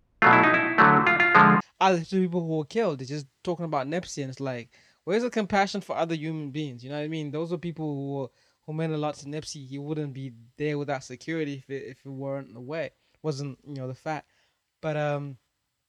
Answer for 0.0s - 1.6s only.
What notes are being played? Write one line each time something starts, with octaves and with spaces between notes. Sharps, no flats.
B2 F#3 A3 F4
E4
D#4
E4
D3 F#3 A3
F4
F4
D3 F3 G#3